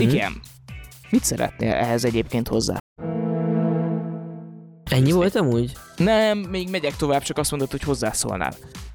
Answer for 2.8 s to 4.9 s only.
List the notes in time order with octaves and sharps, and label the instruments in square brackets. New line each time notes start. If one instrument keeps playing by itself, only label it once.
[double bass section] E3 A3 A#3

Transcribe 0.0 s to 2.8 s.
Igen. Mit szeretnél ehhez egyébként hozzá?